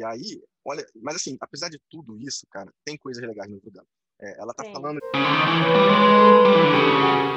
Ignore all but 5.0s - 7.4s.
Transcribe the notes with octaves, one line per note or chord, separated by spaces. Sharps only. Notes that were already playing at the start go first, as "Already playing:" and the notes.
Already playing: A#4 C5
C#3
D3
D#3
E3
B4 C#5
G3
G#3 B4 C#5
A4 B4
G3
E3
D3
C#3 G4 A4
F#4 G#4